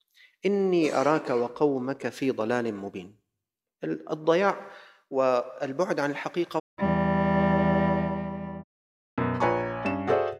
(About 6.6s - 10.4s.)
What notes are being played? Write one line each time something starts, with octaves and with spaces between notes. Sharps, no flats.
E2 G3
F#2 B2
A#1 B4 C#5 G#5 A#5 C#6
G2 C#4 E7
F#4 G#4 A4 C5 D5 E5